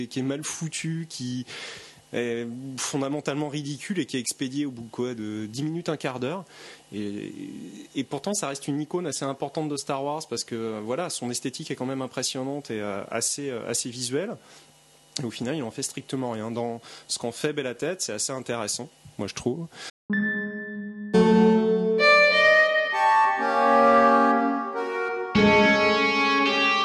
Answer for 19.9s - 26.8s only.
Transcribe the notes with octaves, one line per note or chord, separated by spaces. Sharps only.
G#3 A6
F#3 A3
D5
D#5
G4 A5 C#6
A#3 C#4 G4
F#4 A#4
G#3 C#4 A4
G4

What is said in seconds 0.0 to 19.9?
est, mal foutu, qui est fondamentalement ridicule et qui est expédié au bout de quoi de 10 minutes, un quart d'heure. Et, pourtant, ça reste une icône assez importante de Star Wars parce que voilà, son esthétique est quand même impressionnante et assez, assez visuelle. Et au final, il en fait strictement rien. Dans ce qu'en fait Bella Tête, c'est assez intéressant, moi je trouve.